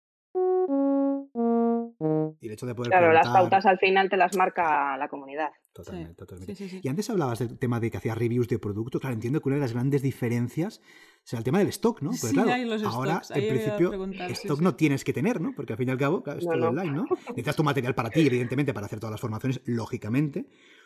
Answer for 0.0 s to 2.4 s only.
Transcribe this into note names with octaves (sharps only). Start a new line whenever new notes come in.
F#4
C#4
A#3
D#3